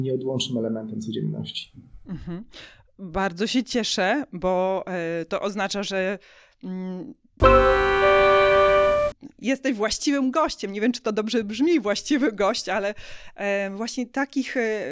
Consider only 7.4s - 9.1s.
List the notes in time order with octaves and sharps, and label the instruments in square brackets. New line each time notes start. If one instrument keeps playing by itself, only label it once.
[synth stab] G1 C5 E6 [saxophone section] B3 F#4 G4
[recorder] D5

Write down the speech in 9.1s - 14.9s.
jesteś właściwym gościem. Nie wiem, czy to dobrze brzmi, właściwy gość, ale e, właśnie takich, e,